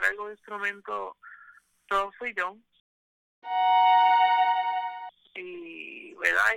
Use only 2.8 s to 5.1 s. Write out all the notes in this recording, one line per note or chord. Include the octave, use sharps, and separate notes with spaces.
F#5 A#5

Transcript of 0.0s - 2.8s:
algún instrumento, todo fui yo.